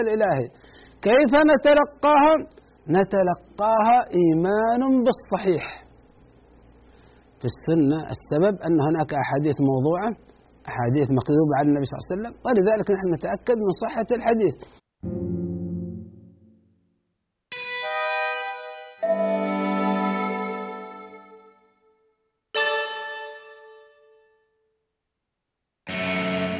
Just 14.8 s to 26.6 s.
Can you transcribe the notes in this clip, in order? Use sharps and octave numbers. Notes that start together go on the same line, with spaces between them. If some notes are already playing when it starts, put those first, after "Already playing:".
F#2 A2 F3 F#3
B4
D#5 G5
G3 B3 D4 A4 E5
A4 D5 A5 D6 A6
F#2 A3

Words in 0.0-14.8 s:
الإلهي. كيف نتلقاها؟ نتلقاها إيمان بالصحيح. في السنة السبب أن هناك أحاديث موضوعة أحاديث مكذوبة عن النبي صلى الله عليه وسلم ولذلك نحن نتأكد من صحة الحديث.